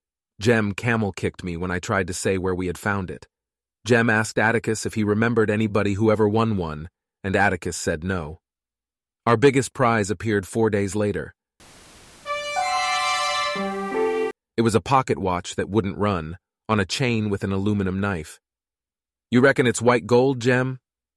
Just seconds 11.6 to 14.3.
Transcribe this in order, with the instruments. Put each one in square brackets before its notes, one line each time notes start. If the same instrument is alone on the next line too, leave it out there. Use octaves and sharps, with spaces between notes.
[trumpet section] D5
[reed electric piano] F#5 G5 [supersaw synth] C6 E6 B6
[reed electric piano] G3 [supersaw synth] G4
[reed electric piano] C4 F4 A4